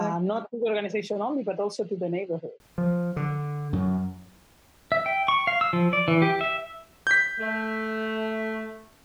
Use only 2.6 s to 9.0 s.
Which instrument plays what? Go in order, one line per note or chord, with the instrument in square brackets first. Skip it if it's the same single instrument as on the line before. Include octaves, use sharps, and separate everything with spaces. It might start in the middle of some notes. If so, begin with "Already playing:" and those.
[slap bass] F3
D3
F#2
[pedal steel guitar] E5
G5
C#6
F5
E6
F3
D5
E3
G4
E5
[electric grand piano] G6 B6
[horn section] A3